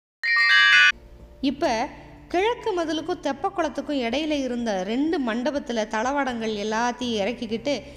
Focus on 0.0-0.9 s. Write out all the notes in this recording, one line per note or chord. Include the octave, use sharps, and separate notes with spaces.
A#6 C7 D7
D6 A#6 C7
G6 G#6 B6 D7 F#7
F#6 A6 B6 C7 D#7 E7